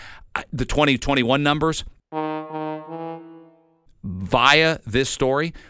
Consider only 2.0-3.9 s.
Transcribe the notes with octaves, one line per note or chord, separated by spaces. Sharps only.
D#3
D#3
E3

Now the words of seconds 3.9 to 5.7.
via this story